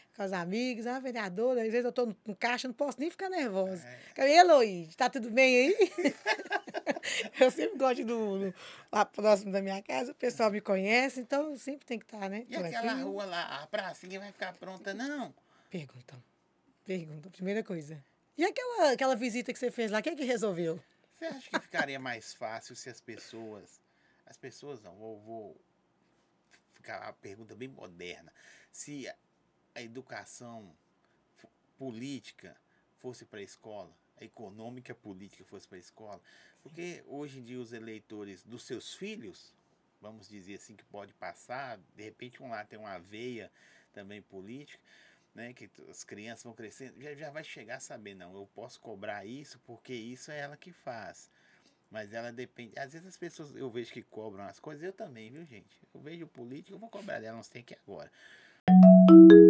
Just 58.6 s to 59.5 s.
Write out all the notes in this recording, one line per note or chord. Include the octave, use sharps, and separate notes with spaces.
F#3
E5
E4
G#4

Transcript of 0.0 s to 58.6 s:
Com os amigos, ah, vereadora, às vezes eu tô no, no caixa, não posso nem ficar nervosa. É. Eloí? Tá tudo bem aí? eu sempre gosto no, no- lá próximo da minha casa, o pessoal me conhece, então eu sempre tem que estar, né? E aquela tranquilo. rua lá, a pracinha vai ficar pronta? Não. Perguntam. Perguntam, primeira coisa. E aquela, aquela visita que você fez lá, quem é que resolveu? Você acha que ficaria mais fácil se as pessoas. As pessoas não, vou, vou ficar uma pergunta bem moderna. Se a, a educação política fosse para a escola, a econômica política fosse para a escola, porque hoje em dia os eleitores dos seus filhos, vamos dizer assim, que pode passar, de repente um lá tem uma veia também política, né, que as crianças vão crescendo, já, já vai chegar a saber, não, eu posso cobrar isso porque isso é ela que faz. Mas ela depende. Às vezes as pessoas, eu vejo que cobram as coisas, eu também, viu, gente? Eu vejo político, eu vou cobrar dela, não sei que agora.